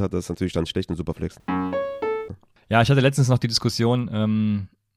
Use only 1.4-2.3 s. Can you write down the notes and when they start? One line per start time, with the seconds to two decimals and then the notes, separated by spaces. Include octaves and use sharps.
1.48 F#2
1.73 C#5
2.02 A4